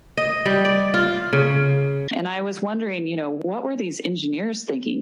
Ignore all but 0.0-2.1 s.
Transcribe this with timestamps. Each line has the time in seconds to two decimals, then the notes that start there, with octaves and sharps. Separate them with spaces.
0.17 D#5
0.46 G3
0.65 D5
0.94 F4
1.33 C#3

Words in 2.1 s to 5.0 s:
And I was wondering, you know, what were these engineers thinking?